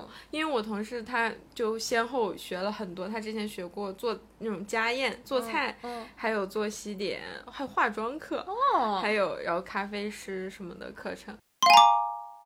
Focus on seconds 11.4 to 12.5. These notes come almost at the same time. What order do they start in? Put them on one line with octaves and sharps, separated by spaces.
C6 F5 G#5 A#5 D6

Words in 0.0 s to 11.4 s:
哦因为我同事他就先后学了很多，他之前学过做那种家宴、做菜，嗯，还有做西点，还有化妆课，哦，还有然后咖啡师什么的课程。